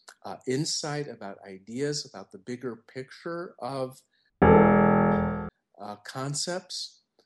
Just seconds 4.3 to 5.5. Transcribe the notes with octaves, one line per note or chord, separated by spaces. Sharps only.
E1 A4